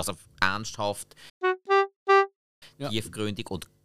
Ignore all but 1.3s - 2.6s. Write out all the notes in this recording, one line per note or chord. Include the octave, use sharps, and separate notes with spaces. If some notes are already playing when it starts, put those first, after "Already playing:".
F#4
G4
G4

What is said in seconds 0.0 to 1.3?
Also ernsthaft,